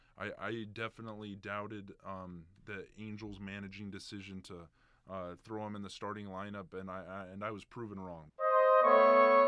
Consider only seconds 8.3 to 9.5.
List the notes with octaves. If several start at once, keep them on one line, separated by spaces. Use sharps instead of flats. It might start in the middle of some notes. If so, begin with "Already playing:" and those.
C5 D#5
A3 B3 C#5 C#6